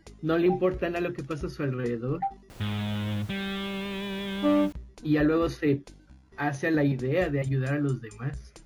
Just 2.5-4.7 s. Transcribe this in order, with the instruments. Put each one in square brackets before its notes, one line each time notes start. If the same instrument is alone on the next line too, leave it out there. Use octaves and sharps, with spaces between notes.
[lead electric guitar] G#2
G3
[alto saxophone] D4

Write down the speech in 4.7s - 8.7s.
Y ya luego se hace a la idea de ayudar a los demás.